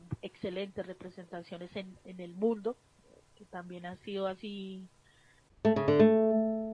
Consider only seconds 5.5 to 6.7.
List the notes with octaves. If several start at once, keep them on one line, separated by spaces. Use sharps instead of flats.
A3
C#3
D3
A3